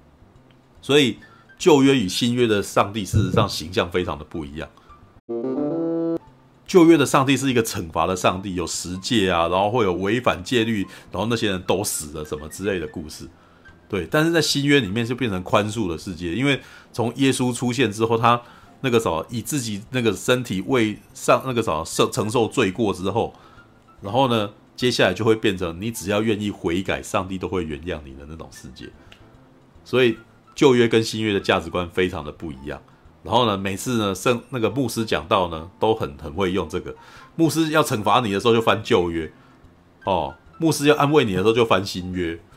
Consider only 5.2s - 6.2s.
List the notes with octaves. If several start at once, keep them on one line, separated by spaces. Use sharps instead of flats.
A#2
C3
D3
E3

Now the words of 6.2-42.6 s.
旧约的上帝是一个惩罚的上帝，有十诫啊，然后会有违反戒律，然后那些人都死了什么之类的故事，对。但是在新约里面就变成宽恕的世界，因为从耶稣出现之后，他那个什么以自己那个身体为上那个什么受承受罪过之后，然后呢，接下来就会变成你只要愿意悔改，上帝都会原谅你的那种世界。所以旧约跟新约的价值观非常的不一样。然后呢，每次呢，圣那个牧师讲道呢，都很很会用这个。牧师要惩罚你的时候，就翻旧约；哦，牧师要安慰你的时候，就翻新约，